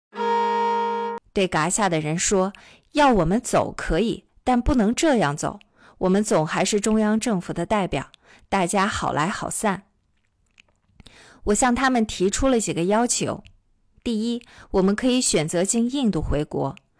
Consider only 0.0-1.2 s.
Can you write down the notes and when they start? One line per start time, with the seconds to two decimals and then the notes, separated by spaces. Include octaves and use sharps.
0.14 G#3 A#4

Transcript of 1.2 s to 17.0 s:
对噶夏的人说：“要我们走可以，但不能这样走。”我们总还是中央政府的代表，大家好来好散。我向他们提出了几个要求：第一，我们可以选择经印度回国，